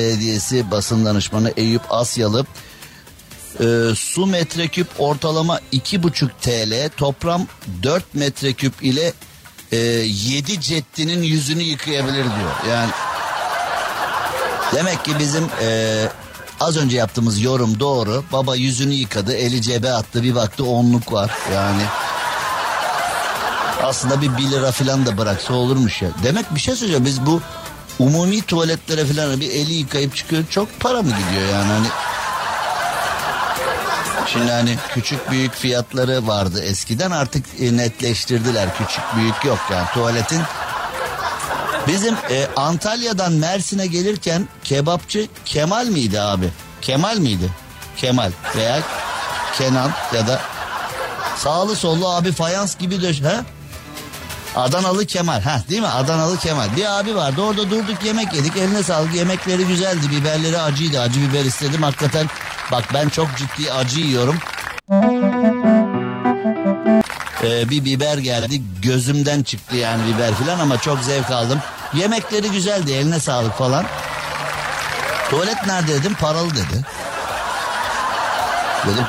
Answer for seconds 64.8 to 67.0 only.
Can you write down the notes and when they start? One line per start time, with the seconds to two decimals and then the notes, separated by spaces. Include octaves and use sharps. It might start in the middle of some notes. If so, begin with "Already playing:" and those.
64.90 G3
65.02 A3 B3
65.22 G3
65.32 B3
65.43 A3
65.63 G3 A3
65.94 B2
66.25 B3 G4
66.45 A3
66.56 E4
66.65 G3
66.86 A3 G4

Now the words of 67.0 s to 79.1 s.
Ee, bir biber geldi gözümden çıktı yani biber filan ama çok zevk aldım. Yemekleri güzeldi eline sağlık falan. Tuvalet nerede dedim paralı dedi. Dedim